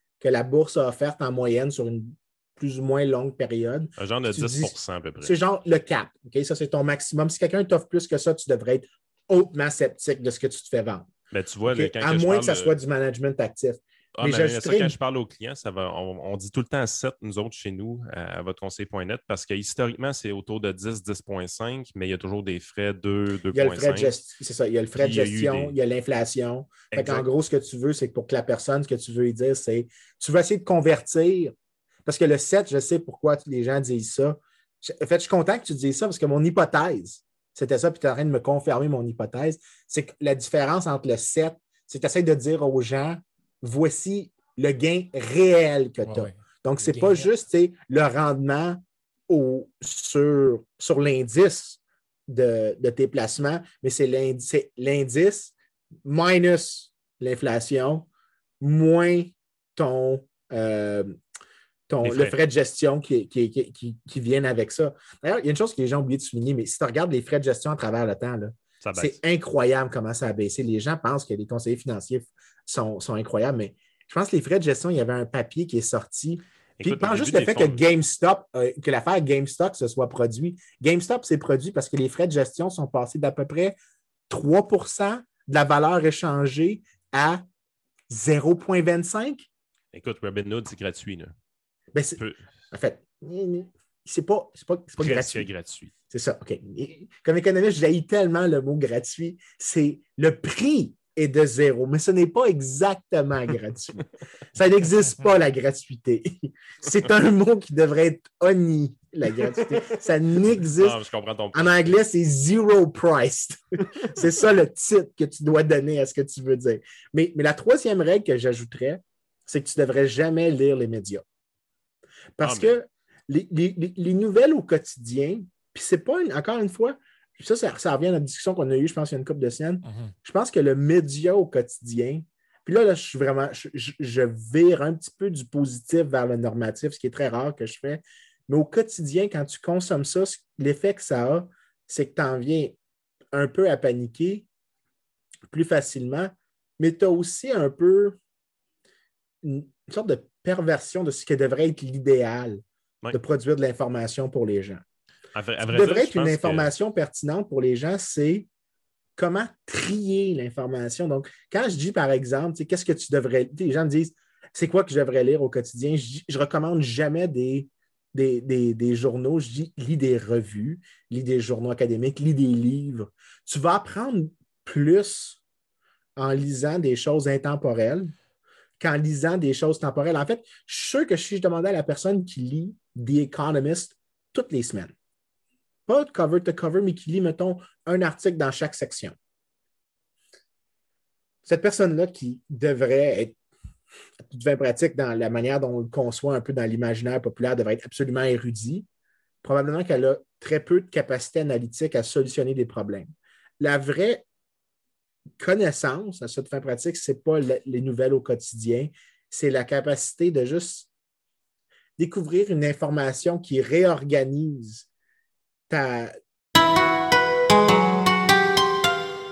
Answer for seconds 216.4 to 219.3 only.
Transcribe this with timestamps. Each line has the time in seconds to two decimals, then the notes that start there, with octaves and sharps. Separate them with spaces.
216.55 E4
216.76 F#4
217.12 B4
217.50 G#3
217.68 F#3
218.06 F#4
218.29 G4
218.57 C6
218.84 F5